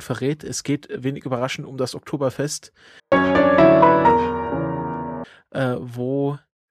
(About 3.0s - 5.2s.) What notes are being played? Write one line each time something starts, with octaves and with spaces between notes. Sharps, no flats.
F#2 C#4 C#5
D4 D5
D3 F#3 E4 E5
B4 B5
E2 A#4 A#5
C#3 E3